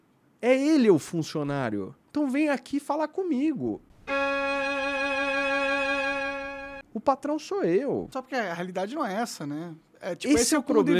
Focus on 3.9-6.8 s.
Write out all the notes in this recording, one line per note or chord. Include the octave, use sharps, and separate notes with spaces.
C#4 G#5